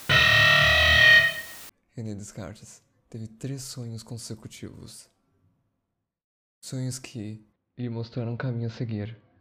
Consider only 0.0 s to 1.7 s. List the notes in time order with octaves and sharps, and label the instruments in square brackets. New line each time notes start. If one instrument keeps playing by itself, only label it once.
[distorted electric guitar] D#5 E5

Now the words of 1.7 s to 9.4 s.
René Descartes teve três sonhos consecutivos. Sonhos que lhe mostraram um caminho a seguir,